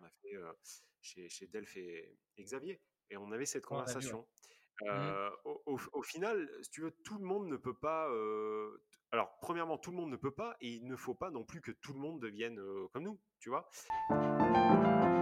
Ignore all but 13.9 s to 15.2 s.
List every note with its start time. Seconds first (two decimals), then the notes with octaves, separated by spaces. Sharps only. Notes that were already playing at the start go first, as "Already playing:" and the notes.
Already playing: A5
14.09 D3 A3 D4 F4
14.40 A2 F3 A#3 F4 A5
14.55 G5
14.69 A2 E3 G3
14.85 F5
15.00 F3 C4 F4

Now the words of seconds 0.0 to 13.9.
On a fait chez, chez Delph et, et Xavier. Et on avait cette ouais. conversation. Euh, au, au- au final, si tu veux, tout le monde ne peut pas. alors, premièrement, tout le monde ne peut pas, et il ne faut pas non plus que tout le monde devienne comme nous. tu vois?